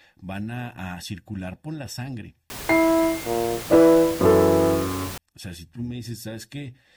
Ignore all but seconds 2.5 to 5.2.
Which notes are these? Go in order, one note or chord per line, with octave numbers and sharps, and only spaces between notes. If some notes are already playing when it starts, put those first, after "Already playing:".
E4 C7
A#2
E3 E4 B4 D5
F#2 E3 A4